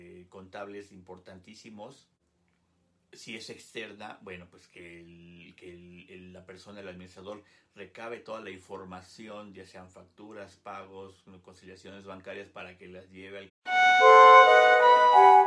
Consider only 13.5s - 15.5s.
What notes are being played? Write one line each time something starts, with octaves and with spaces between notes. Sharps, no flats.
F#5
A4 C5 C6
B4 D#5
B5
G4 F#5 G#5